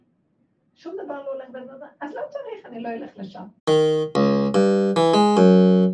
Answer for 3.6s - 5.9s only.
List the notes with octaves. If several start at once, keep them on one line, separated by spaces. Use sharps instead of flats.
D#3
C#2
G2
E3
G#3
F#2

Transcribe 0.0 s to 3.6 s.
שום דבר לא הולך בזמן, אז לא צריך, אני לא אלך לשם.